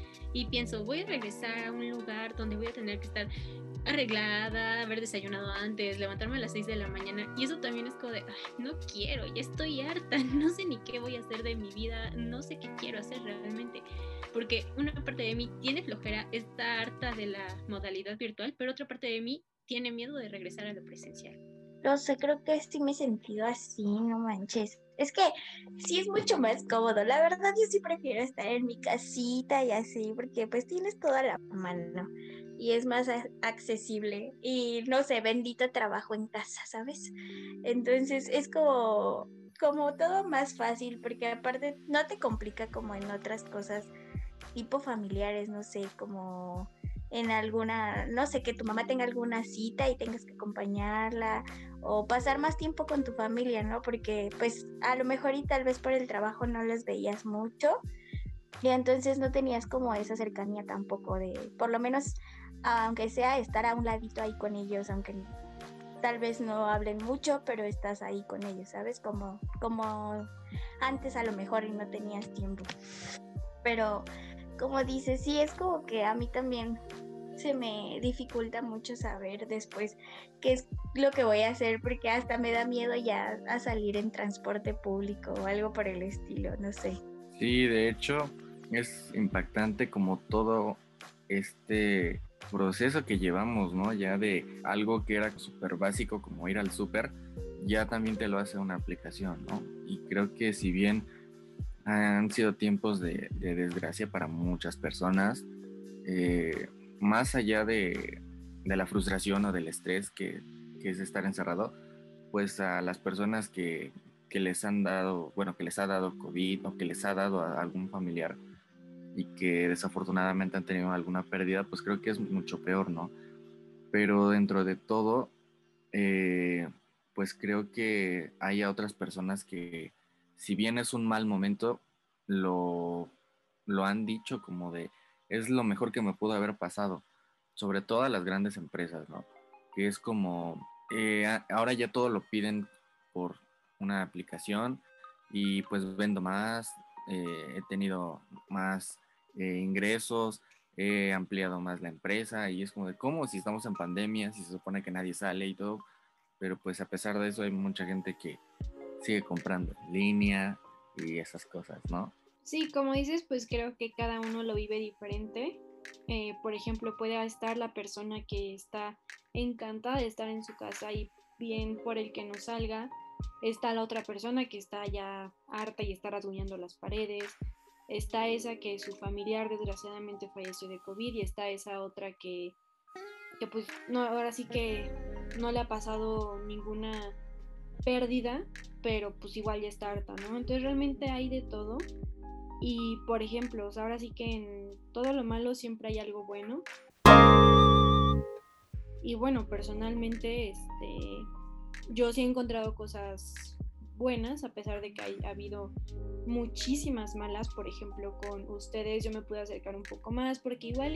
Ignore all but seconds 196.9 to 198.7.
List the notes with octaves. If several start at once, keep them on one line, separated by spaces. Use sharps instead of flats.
C#2 G#4 A#4 C5 D#5 F5 C6 D6